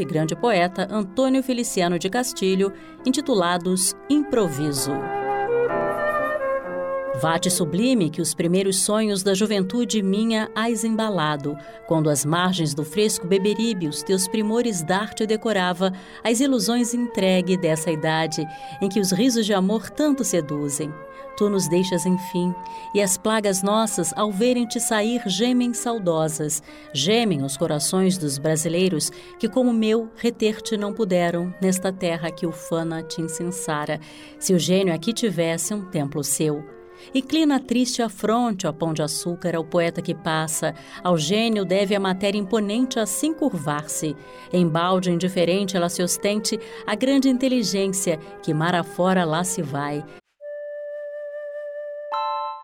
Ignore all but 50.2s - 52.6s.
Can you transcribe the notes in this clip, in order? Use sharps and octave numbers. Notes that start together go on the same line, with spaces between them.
D5
A5 C6 E6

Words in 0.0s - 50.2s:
grande poeta Antônio Feliciano de Castilho, intitulados Improviso. Vate sublime que os primeiros sonhos da juventude minha ais embalado, quando às margens do fresco Beberibe os teus primores d'arte decorava, as ilusões entregue dessa idade, em que os risos de amor tanto seduzem. Tu nos deixas enfim, e as plagas nossas, ao verem-te sair, gemem saudosas, gemem os corações dos brasileiros, que como meu, reter-te não puderam, nesta terra que ufana te incensara, se o gênio aqui tivesse um templo seu. Inclina triste a fronte, ó pão de açúcar, ao poeta que passa. Ao gênio deve a matéria imponente assim curvar-se. Em balde indiferente ela se ostente a grande inteligência que mar afora lá se vai,